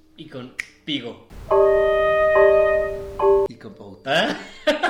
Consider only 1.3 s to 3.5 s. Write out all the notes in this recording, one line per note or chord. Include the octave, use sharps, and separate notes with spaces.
G4 D5 D#5 A5 C6
G4 D5 A5 C6
G4 D5 A5 C6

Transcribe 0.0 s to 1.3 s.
Y con Pigo.